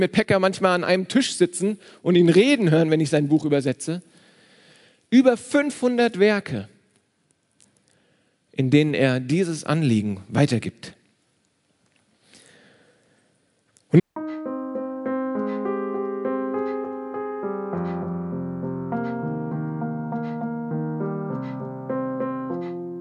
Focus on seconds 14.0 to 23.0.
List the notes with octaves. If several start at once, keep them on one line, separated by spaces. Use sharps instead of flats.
D#4
C4
C4
C4
G#3
G4
G4
C4
G#4
G#4
G#4
G3
F2
F2
C3
C3
A#3
D#3
D#3
A#3
A#3
A#3
D#3
G3
C3
C3
C4
C4
F3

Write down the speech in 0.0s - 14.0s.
mit Pekka manchmal an einem Tisch sitzen und ihn reden hören, wenn ich sein Buch übersetze. Über 500 Werke, in denen er dieses Anliegen weitergibt. Und